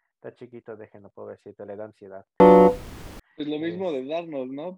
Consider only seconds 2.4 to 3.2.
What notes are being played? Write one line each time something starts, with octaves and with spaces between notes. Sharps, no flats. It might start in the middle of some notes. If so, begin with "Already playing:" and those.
Already playing: F#3 B3 D4 F4